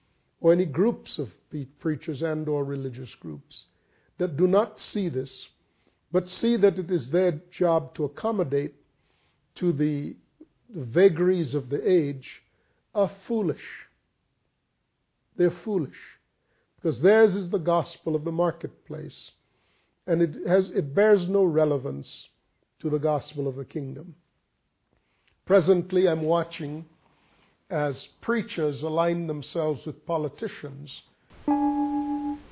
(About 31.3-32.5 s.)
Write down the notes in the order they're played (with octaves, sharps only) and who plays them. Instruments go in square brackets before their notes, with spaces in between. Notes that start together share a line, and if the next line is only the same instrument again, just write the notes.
[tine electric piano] D4 G#5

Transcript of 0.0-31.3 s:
or any groups of preachers and or religious groups that do not see this but see that it is their job to accommodate to the, vagaries of the age, are foolish. They're foolish. Because theirs is the gospel of the marketplace, and it, has, it bears no relevance to the gospel of the kingdom. Presently, I'm watching as preachers align themselves with politicians